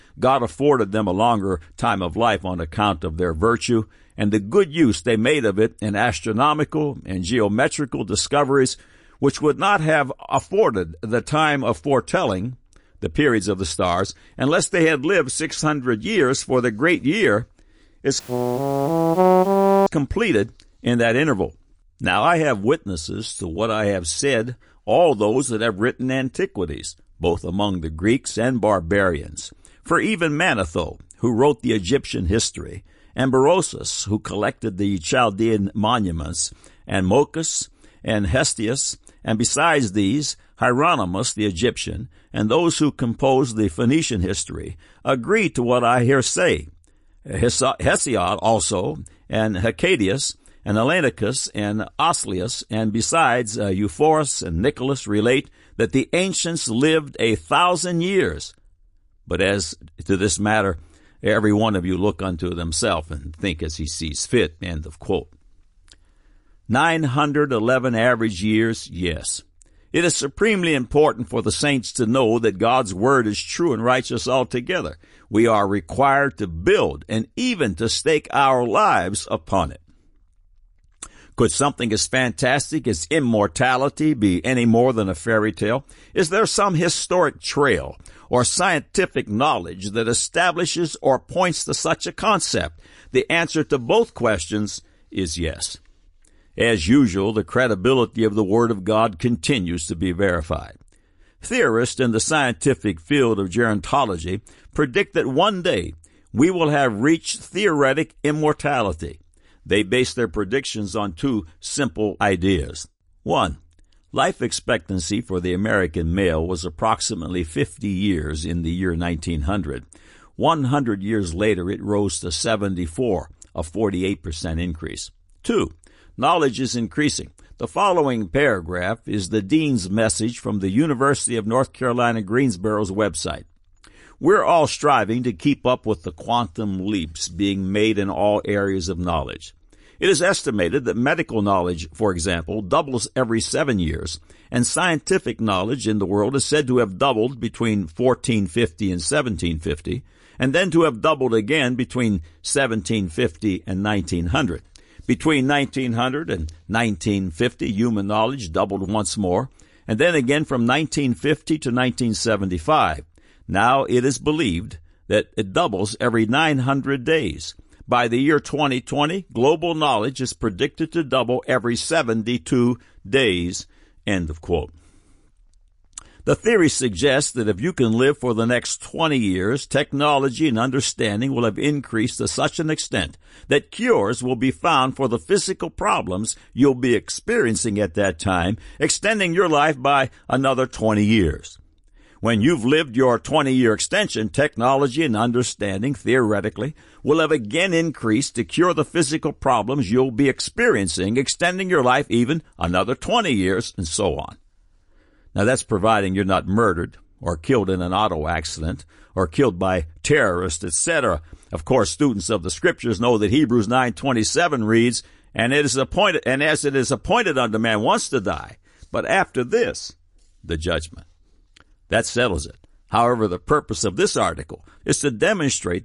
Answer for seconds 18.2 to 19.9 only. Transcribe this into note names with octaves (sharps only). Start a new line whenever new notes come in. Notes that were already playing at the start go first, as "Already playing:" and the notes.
B2
C#3
E3
F#3
G3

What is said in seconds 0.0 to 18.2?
God afforded them a longer time of life on account of their virtue and the good use they made of it in astronomical and geometrical discoveries, which would not have afforded the time of foretelling the periods of the stars unless they had lived 600 years for the great year is